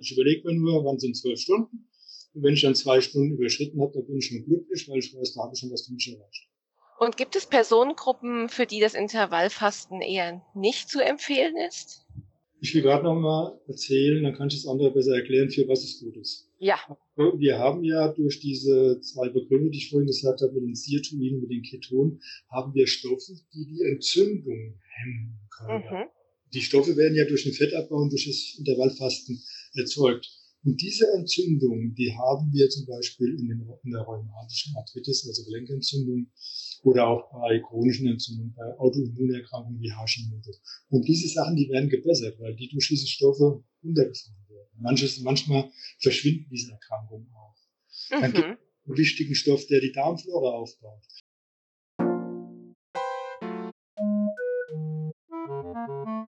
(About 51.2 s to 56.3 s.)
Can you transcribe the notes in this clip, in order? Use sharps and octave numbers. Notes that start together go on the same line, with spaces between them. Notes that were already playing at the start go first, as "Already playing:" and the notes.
F3 A#3 C#4 D4 F4
B4 C5 G5 B5 C6
F#3 A3 F4
G#3
B4
D#3
E4
C#3
F2
A#3
C#3
A3